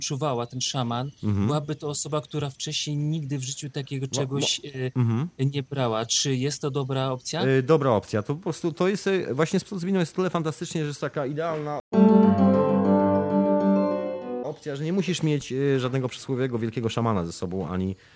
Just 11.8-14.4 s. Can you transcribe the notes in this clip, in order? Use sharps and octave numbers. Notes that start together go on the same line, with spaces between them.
G3 A3
G3
G2
G3 C4
D3
G2
G3 D4
G2
D3
G3 D4
G3
G3
C5
F#4
F#4
B3